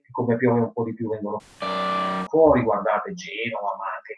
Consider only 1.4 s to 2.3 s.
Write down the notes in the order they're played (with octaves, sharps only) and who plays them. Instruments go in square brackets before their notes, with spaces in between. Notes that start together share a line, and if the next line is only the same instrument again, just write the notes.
[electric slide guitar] F#2 D5